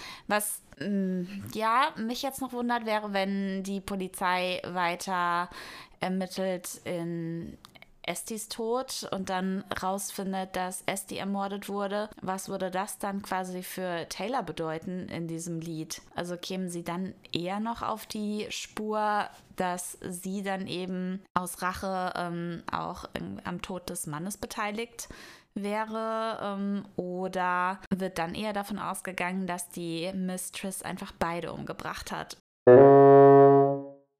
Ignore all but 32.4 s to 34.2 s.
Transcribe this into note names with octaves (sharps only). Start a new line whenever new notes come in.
B2
C#3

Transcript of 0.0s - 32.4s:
Was mm, ja, mich jetzt noch wundert, wäre, wenn die Polizei weiter ermittelt in Estis Tod und dann rausfindet, dass Esti ermordet wurde, was würde das dann quasi für Taylor bedeuten in diesem Lied? Also kämen sie dann eher noch auf die Spur, dass sie dann eben aus Rache ähm, auch am Tod des Mannes beteiligt wäre ähm, oder wird dann eher davon ausgegangen, dass die Mistress einfach beide umgebracht hat,